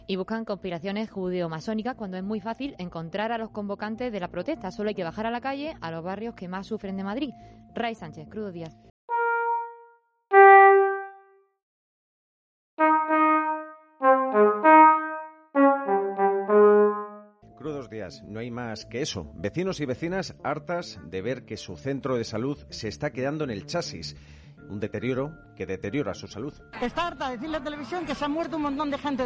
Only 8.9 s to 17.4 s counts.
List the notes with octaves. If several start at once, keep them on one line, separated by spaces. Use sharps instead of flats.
A#4
G4
D#4
D#4
C4
G#3
D#4
C#4
G3
G3
G#3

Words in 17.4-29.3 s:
Crudos días, no hay más que eso. Vecinos y vecinas hartas de ver que su centro de salud se está quedando en el chasis. Un deterioro que deteriora su salud. Está harta de decirle a la televisión que se ha muerto un montón de gente